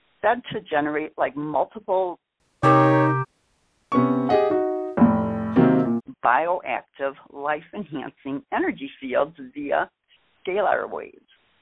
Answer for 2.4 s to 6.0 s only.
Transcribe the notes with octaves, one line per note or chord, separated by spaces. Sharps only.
C3 D#4 G4 A#4 C#5 E5 A#5
C3 B3 C#4 C#6
G4 G#4 D#5 F#5
D#4 F#4
F1 A2
C3 D#3 F#3 A#3 C4
A#2